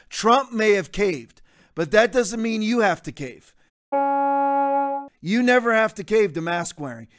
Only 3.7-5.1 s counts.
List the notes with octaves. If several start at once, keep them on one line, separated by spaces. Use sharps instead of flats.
C#4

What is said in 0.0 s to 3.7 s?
Trump may have caved, but that doesn't mean you have to cave.